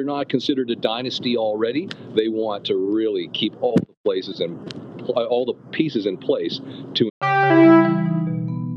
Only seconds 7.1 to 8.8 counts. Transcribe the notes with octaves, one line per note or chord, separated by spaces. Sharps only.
C#3 G4
C#3
E4
G3
E3
D#4
B2
B3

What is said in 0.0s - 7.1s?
not considered a dynasty already, they want to really keep all the places and all the pieces in place to